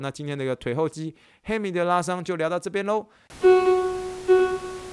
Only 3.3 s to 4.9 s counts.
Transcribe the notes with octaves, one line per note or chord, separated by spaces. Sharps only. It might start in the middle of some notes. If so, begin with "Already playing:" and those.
F#4
F#4